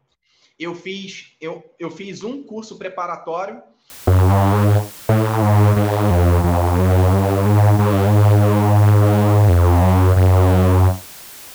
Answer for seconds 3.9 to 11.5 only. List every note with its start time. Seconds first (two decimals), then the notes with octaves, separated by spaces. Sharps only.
4.07 F#2
4.30 G2
4.53 G#2
5.09 A2
5.42 G#2
5.77 G#2
6.10 F2
6.44 F2
6.78 F#2
7.12 G2
7.46 G#2
7.79 G#2
7.93 G2
8.07 G#2
9.49 F2
9.82 F#2
10.16 F#2